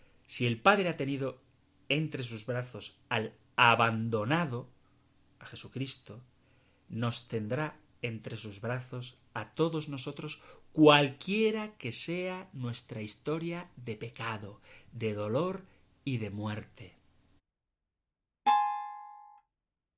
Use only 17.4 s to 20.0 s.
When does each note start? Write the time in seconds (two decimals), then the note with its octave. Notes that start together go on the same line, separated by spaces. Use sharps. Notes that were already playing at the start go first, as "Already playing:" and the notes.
18.46 G#5 A5 C6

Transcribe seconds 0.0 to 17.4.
si el Padre ha tenido entre sus brazos al abandonado, a Jesucristo, nos tendrá entre sus brazos a todos nosotros cualquiera que sea nuestra historia de pecado, de dolor y de muerte.